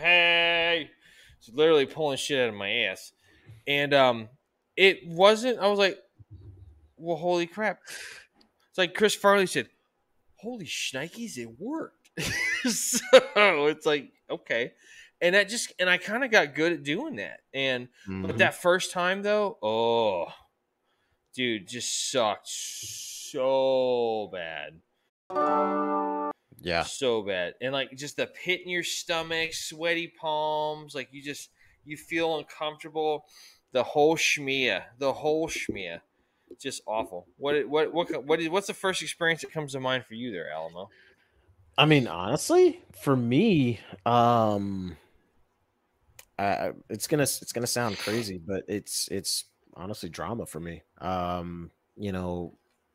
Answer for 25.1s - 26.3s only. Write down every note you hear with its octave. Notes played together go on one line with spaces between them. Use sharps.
F#3
D4
A4
G3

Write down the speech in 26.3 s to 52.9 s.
yeah, so bad, and like just the pit in your stomach, sweaty palms, like you just you feel uncomfortable. The whole schmear, the whole schmear, just awful. What what what what is what's the first experience that comes to mind for you there, Alamo? I mean, honestly, for me, um, I, it's gonna it's gonna sound crazy, but it's it's honestly drama for me. Um, you know,